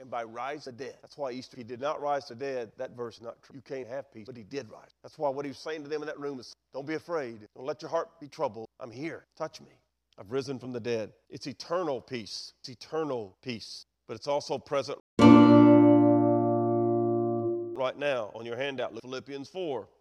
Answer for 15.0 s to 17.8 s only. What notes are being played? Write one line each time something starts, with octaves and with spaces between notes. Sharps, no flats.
A#2 D4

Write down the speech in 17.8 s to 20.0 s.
right now on your handout, Philippians 4.